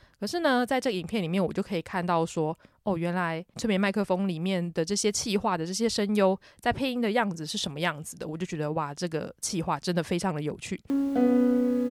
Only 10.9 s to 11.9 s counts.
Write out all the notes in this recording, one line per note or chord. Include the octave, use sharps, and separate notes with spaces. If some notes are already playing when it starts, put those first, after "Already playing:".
Already playing: C#4
B3